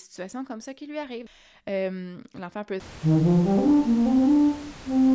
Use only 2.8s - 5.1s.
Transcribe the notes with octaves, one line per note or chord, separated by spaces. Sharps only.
D#3
D#3
F3
F3
G3
C4
D4
A#3
A#3
C4
D4
C4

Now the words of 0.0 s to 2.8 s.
situations comme ça qui lui arrivent. Euh, l'enfant peut